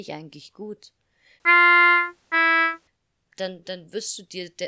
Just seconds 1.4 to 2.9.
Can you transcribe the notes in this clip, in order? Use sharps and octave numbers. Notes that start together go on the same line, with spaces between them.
F4
E4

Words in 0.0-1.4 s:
ich eigentlich gut,